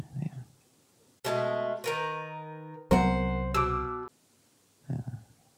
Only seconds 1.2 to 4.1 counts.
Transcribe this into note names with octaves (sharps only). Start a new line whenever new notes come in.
B2 G#3 A3
D#3 A#4 B4
C2 F#3 B3 A#4 C5 F#5
B2 D6 E6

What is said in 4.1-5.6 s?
Ya.